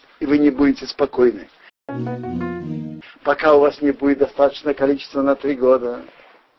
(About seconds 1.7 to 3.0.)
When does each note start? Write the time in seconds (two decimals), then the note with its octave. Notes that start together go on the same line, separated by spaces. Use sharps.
1.89 B2 A#3 C#4 D#4 F#4
2.07 B3
2.23 F2 F3 B3 F4 F#4
2.41 F4
2.58 D#3 A#3 D#4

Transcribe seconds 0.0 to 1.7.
и вы не будете спокойны,